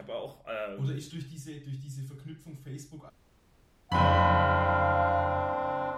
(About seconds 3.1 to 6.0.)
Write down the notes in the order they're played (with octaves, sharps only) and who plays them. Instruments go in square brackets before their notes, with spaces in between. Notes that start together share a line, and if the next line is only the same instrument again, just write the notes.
[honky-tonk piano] F#1 B5 [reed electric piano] F2 [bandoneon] C4 D4 [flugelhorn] F5